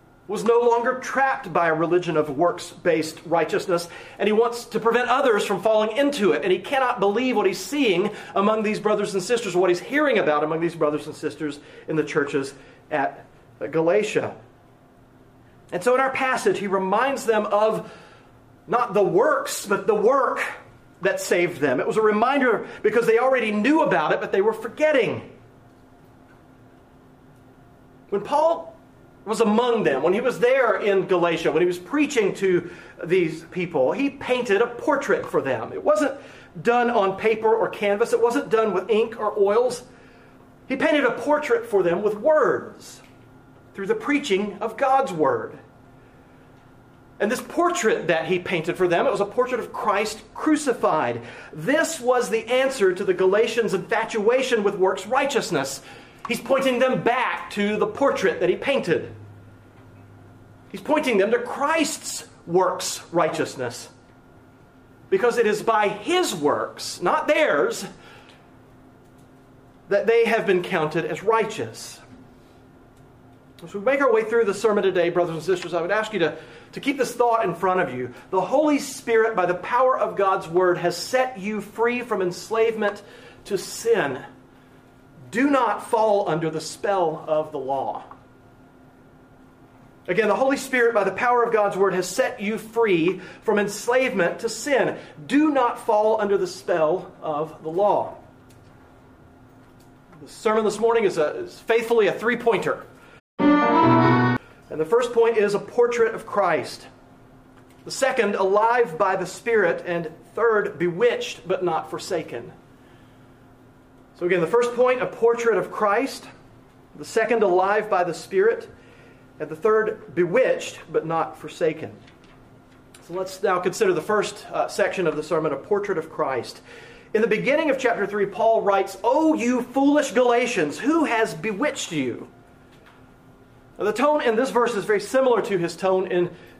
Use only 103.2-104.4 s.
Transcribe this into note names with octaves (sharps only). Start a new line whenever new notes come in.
F#3 D4
A#3
E4
B2
F#4
B2